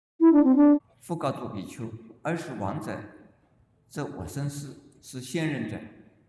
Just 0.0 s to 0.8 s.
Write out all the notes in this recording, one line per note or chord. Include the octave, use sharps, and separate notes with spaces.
E4
D4
C4
D4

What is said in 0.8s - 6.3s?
复告诸比丘：而是王者，则我身是是仙人者，